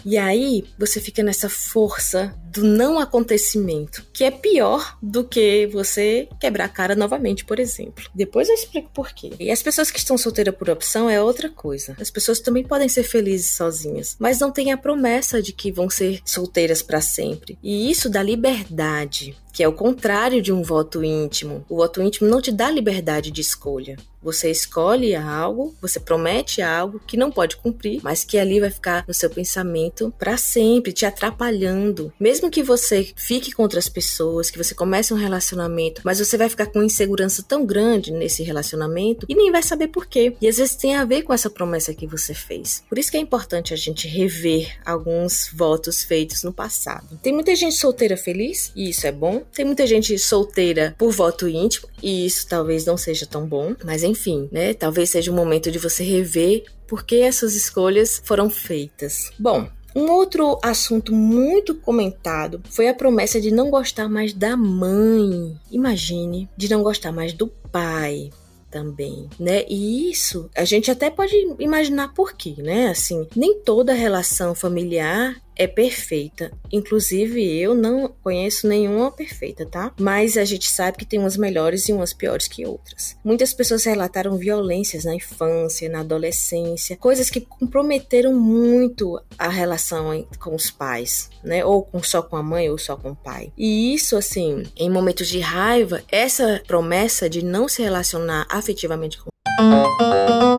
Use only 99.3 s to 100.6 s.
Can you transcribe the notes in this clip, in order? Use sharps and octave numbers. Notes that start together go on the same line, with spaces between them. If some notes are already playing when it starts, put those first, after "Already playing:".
G5
A3
C#3
C6
A#3
G2
A#3
B3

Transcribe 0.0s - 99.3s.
E aí você fica nessa força do não acontecimento, que é pior do que você quebrar a cara novamente, por exemplo. Depois eu explico por quê. E as pessoas que estão solteiras por opção é outra coisa. As pessoas também podem ser felizes sozinhas, mas não têm a promessa de que vão ser solteiras para sempre. E isso dá liberdade que é o contrário de um voto íntimo. O voto íntimo não te dá liberdade de escolha. Você escolhe algo, você promete algo que não pode cumprir, mas que ali vai ficar no seu pensamento para sempre, te atrapalhando. Mesmo que você fique com outras pessoas, que você comece um relacionamento, mas você vai ficar com insegurança tão grande nesse relacionamento e nem vai saber por quê. E às vezes tem a ver com essa promessa que você fez. Por isso que é importante a gente rever alguns votos feitos no passado. Tem muita gente solteira feliz, e isso é bom. Tem muita gente solteira por voto íntimo, e isso talvez não seja tão bom, mas enfim, né? Talvez seja o momento de você rever por que essas escolhas foram feitas. Bom, um outro assunto muito comentado foi a promessa de não gostar mais da mãe. Imagine, de não gostar mais do pai também, né? E isso a gente até pode imaginar por quê, né? Assim, nem toda relação familiar é perfeita. Inclusive, eu não conheço nenhuma perfeita, tá? Mas a gente sabe que tem umas melhores e umas piores que outras. Muitas pessoas relataram violências na infância, na adolescência, coisas que comprometeram muito a relação com os pais, né? Ou com, só com a mãe ou só com o pai. E isso, assim, em momentos de raiva, essa promessa de não se relacionar afetivamente com